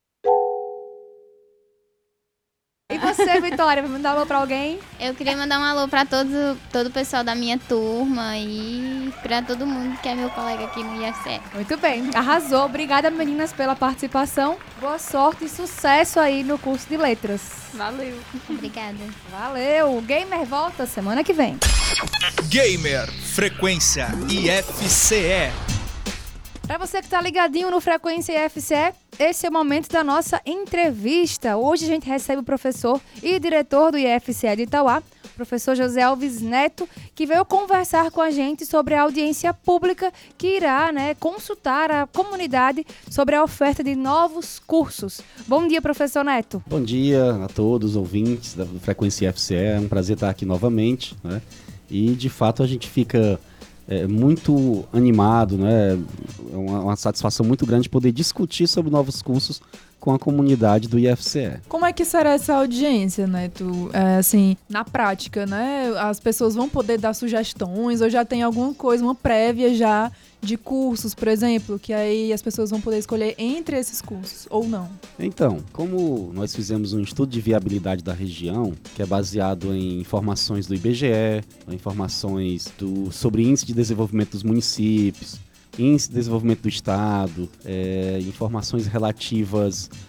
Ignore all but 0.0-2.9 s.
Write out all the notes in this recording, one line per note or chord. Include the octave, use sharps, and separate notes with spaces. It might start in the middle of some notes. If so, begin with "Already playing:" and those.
G#4 B4 F#5 G5 A5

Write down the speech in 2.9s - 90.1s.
E você, Vitória, vai mandar alô pra alguém? Eu queria mandar um alô pra todo, todo o pessoal da minha turma e pra todo mundo que é meu colega aqui no IFCE. Muito bem, arrasou. Obrigada, meninas, pela participação. Boa sorte e sucesso aí no curso de letras. Valeu. Obrigada. Valeu. O Gamer volta semana que vem. Gamer, frequência IFCE. Pra você que tá ligadinho no Frequência IFCE, esse é o momento da nossa entrevista. Hoje a gente recebe o professor e diretor do IFCE de Itauá, professor José Alves Neto, que veio conversar com a gente sobre a audiência pública que irá né, consultar a comunidade sobre a oferta de novos cursos. Bom dia, professor Neto. Bom dia a todos os ouvintes da Frequência FCE, é um prazer estar aqui novamente, né? E de fato a gente fica é, muito animado, né? É uma, uma satisfação muito grande poder discutir sobre novos cursos com a comunidade do IFCE. Como é que será essa audiência, Neto? É, assim, na prática, né? As pessoas vão poder dar sugestões ou já tem alguma coisa, uma prévia já de cursos, por exemplo, que aí as pessoas vão poder escolher entre esses cursos ou não? Então, como nós fizemos um estudo de viabilidade da região, que é baseado em informações do IBGE, informações do, sobre índice de desenvolvimento dos municípios, índice de desenvolvimento do estado, é, informações relativas